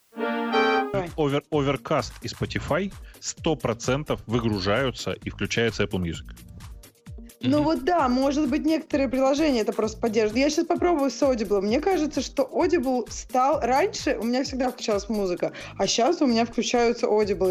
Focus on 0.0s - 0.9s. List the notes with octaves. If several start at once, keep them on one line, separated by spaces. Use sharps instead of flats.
A#3 D4 A#4
C4 C#4 G#4 A4 D#5 G5